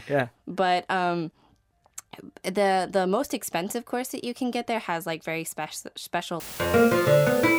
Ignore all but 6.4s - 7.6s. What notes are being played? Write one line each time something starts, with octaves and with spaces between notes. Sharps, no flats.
F2
A#3
F3
D3
B3
E4